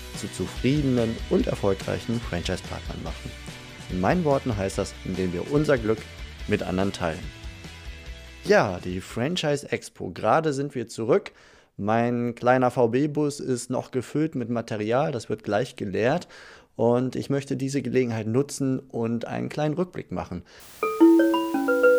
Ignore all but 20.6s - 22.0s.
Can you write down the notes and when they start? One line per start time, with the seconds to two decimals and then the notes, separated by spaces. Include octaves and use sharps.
20.83 A4
21.00 E4
21.19 C#5
21.34 B5
21.54 C#4
21.68 B4
21.83 B4